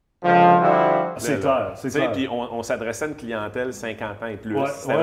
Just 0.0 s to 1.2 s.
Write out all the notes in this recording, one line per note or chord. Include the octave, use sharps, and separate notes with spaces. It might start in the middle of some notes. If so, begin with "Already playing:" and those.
C#2 D3 F3
D3 F3 G3 E4 F#4